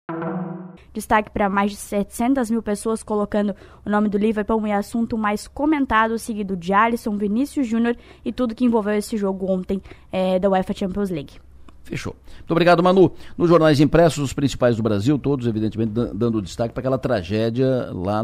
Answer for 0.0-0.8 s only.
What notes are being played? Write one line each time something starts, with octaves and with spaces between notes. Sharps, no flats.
E3
E3
F#3